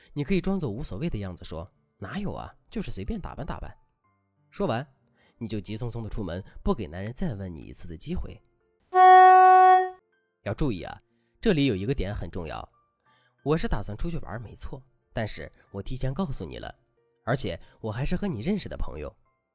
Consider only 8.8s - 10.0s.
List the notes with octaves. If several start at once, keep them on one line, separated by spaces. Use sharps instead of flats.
F#4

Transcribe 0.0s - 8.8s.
你可以装作无所谓的样子说。哪有啊，就是随便打扮打扮。说完，你就急匆匆的出门，不给男人再问你一次的机会。